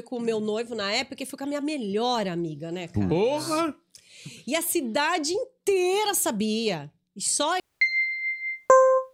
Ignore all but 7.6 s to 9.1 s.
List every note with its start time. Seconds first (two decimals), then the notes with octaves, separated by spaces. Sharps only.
7.81 C7
8.70 C5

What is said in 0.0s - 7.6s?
com o meu noivo na época e foi com a minha melhor amiga, né, cara? Porra! E a cidade inteira sabia. E só